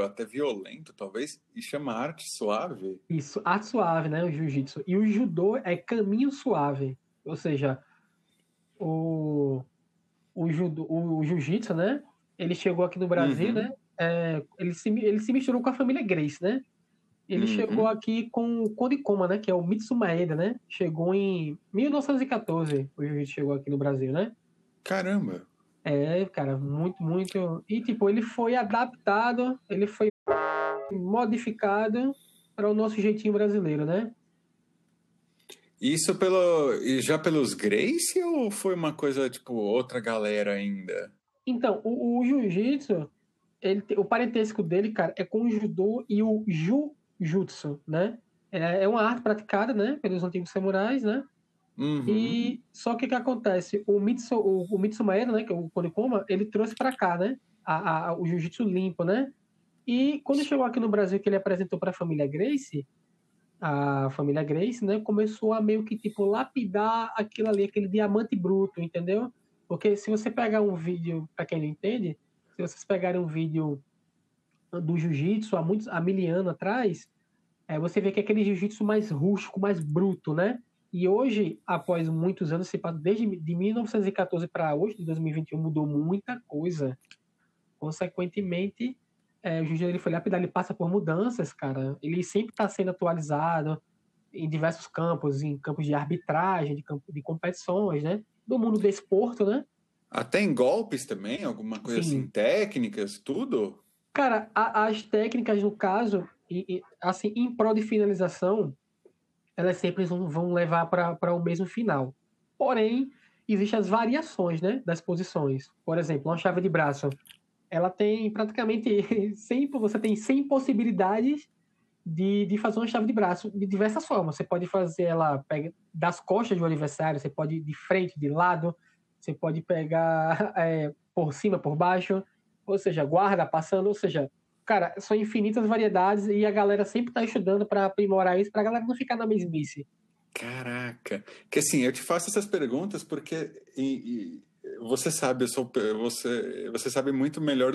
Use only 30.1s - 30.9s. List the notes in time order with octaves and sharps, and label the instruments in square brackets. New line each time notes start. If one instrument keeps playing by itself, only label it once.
[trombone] D#3 [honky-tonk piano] G#4 C#5 E5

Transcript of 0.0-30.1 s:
até violento, talvez, e chama arte suave. Isso, arte suave, né, o jiu-jitsu. E o judô é caminho suave, ou seja, o, o, judo, o, o jiu-jitsu, né, ele chegou aqui no Brasil, uhum. né, é, ele, se, ele se misturou com a família Grace, né, ele uhum. chegou aqui com o Kodikoma, né? Que é o Mitsumaeda, né? Chegou em 1914, o jiu-jitsu chegou aqui no Brasil, né? Caramba! É, cara, muito, muito. E, tipo, ele foi adaptado, ele foi